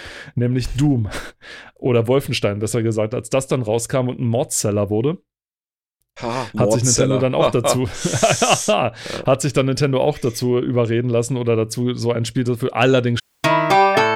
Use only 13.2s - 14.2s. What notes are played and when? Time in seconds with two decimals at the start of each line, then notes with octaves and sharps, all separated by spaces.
13.44 D#3 E4
13.70 G3 G4
13.97 A2 A4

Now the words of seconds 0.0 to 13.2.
Nämlich Doom. Oder Wolfenstein, besser gesagt, als das dann rauskam und ein Mordseller wurde Ha, hat sich Nintendo dann auch dazu hat sich dann Nintendo auch dazu überreden lassen oder dazu so ein Spiel dafür allerdings